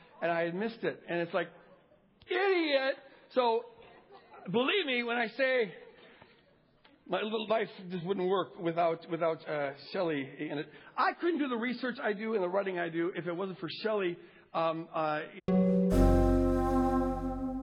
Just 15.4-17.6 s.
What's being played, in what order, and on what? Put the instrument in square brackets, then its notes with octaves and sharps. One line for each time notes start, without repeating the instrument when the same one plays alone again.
[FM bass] F#3 [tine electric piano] G4 B4 C#5
[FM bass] F#1 [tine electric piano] E3 F4 D#5 [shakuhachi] C4